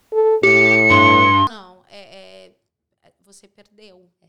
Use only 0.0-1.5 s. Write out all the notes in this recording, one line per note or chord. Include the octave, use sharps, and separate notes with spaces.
A4
A2 G4 C#7
G2 C6